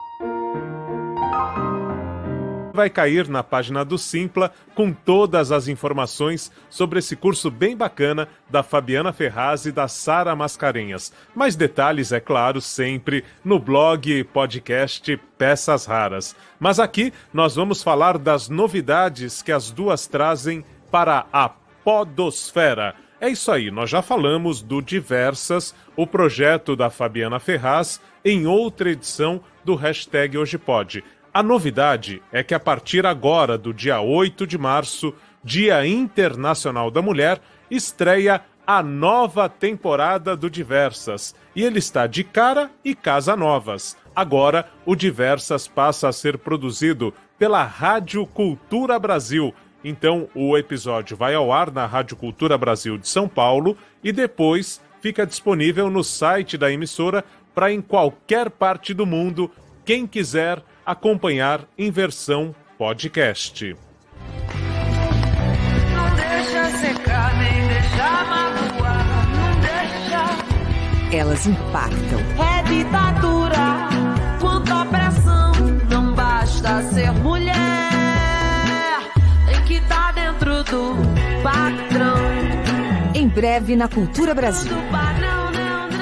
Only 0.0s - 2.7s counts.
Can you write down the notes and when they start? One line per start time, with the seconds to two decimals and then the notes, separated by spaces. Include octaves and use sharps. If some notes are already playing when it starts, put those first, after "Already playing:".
Already playing: A#5
0.20 A#3 F4
0.54 D#3
0.88 A#3 F4
1.17 A#5
1.22 F2 G5
1.33 D#6
1.39 C6
1.56 C3 G3 D#4 D#6
1.90 F2
2.24 C3 G3 D#4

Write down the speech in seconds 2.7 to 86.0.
vai cair na página do Simpla com todas as informações sobre esse curso bem bacana da Fabiana Ferraz e da Sara Mascarenhas. Mais detalhes, é claro, sempre no blog e podcast Peças Raras. Mas aqui nós vamos falar das novidades que as duas trazem para a Podosfera é isso aí, nós já falamos do Diversas, o projeto da Fabiana Ferraz, em outra edição do hashtag Hoje Pode. A novidade é que a partir agora, do dia 8 de março, Dia Internacional da Mulher, estreia a nova temporada do Diversas. E ele está de cara e casa novas. Agora, o Diversas passa a ser produzido pela Rádio Cultura Brasil, então o episódio vai ao ar na Rádio Cultura Brasil de São Paulo e depois fica disponível no site da emissora para em qualquer parte do mundo quem quiser acompanhar em versão podcast. Não deixa secar, nem deixa magoar, não deixa. Elas impactam. É ditadura, quanta pressão, não basta ser mulher do patrão. Em breve na Cultura Brasil.